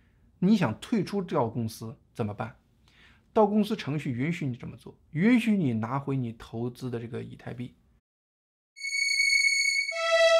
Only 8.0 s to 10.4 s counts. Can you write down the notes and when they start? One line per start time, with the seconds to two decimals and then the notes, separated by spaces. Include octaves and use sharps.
8.75 C#7
9.90 E5